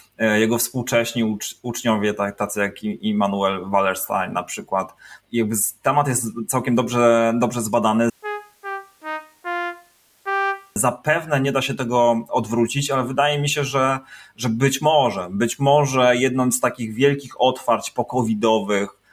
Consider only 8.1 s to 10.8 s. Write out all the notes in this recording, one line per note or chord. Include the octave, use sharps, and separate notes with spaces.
G#4
G4
D#4
F4
G4